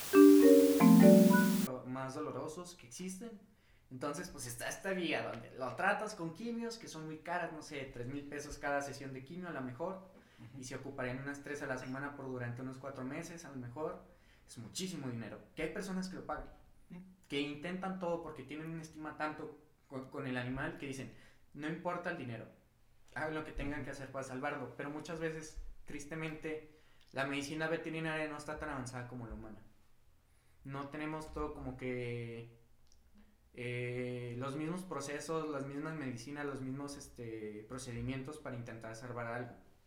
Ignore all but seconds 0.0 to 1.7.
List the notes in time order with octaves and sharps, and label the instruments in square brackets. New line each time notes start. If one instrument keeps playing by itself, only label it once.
[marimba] D4 G4
C#4 A#4 C#5
F3 A3 B3 C4
G3 A3 F#4 A4 D5
B5 F#6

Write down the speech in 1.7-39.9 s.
más dolorosos que existen. Entonces, pues está esta vía donde lo tratas con quimios que son muy caras, no sé, 3 mil pesos cada sesión de quimio a lo mejor, y se ocuparían unas 3 a la semana por durante unos 4 meses a lo mejor. Es muchísimo dinero. Que hay personas que lo pagan, que intentan todo porque tienen una estima tanto con, con el animal que dicen, no importa el dinero, hagan lo que tengan que hacer para salvarlo, pero muchas veces tristemente, la medicina veterinaria no está tan avanzada como la humana. No tenemos todo como que eh, los mismos procesos, las mismas medicinas, los mismos este, procedimientos para intentar salvar algo.